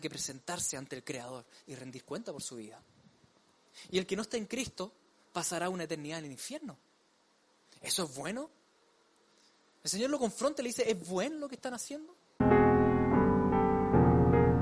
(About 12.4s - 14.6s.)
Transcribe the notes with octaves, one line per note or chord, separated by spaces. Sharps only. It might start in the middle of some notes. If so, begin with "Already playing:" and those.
Already playing: E2 B2 G#3 C4
F#4 G#4
F#2 D3 G3 B3
G4 A4
E1 E2 C#3 F3 A#3
G#4 A#4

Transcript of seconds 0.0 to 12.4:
que presentarse ante el Creador y rendir cuenta por su vida. Y el que no está en Cristo pasará una eternidad en el infierno. ¿Eso es bueno? El Señor lo confronta y le dice, ¿es bueno lo que están haciendo?